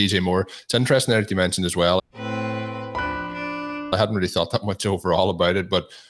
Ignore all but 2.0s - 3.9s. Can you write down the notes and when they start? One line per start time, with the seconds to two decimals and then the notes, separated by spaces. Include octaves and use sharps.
2.16 A2 C4 B4
2.95 F3 D4 B5 F#6
3.34 D4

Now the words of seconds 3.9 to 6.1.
I hadn't really thought that much overall about it, but